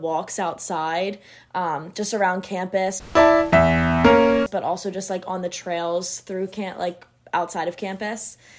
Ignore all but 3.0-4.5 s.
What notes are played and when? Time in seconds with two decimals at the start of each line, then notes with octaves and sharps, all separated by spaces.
3.15 E4 D5 E5 A5
3.52 E2 E5
4.04 A#3 C#4 A#4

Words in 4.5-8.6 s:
but also just like on the trails through camp, like outside of campus.